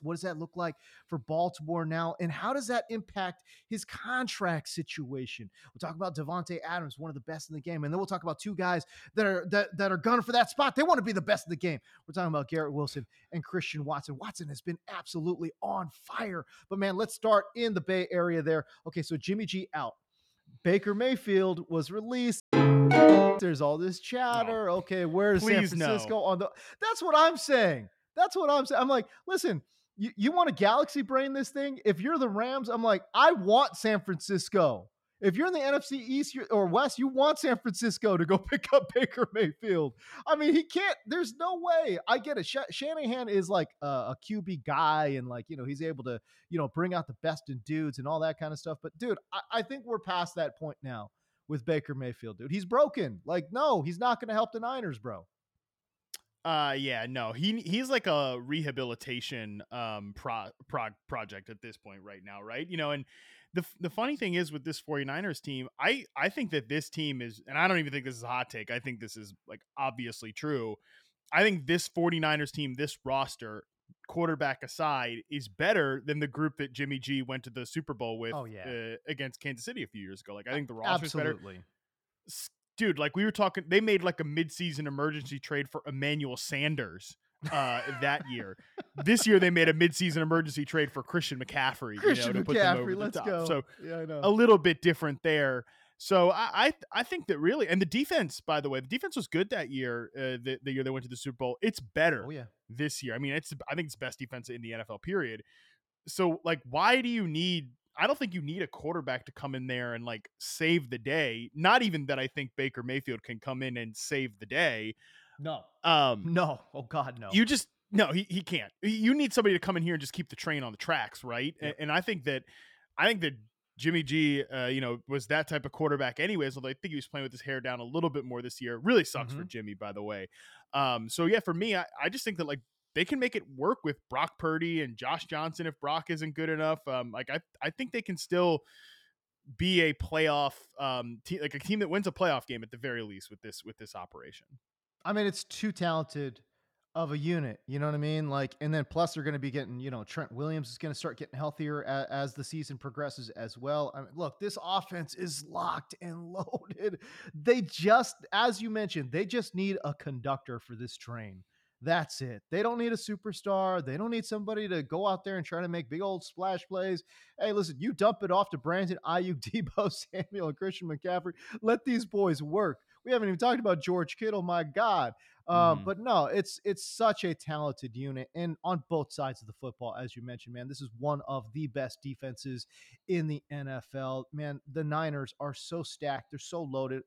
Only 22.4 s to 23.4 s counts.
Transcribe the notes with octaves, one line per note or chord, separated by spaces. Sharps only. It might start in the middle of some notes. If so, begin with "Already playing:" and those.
C#3 E4 G#4 A4 C5
D#4 A#4 F#5
G3 A4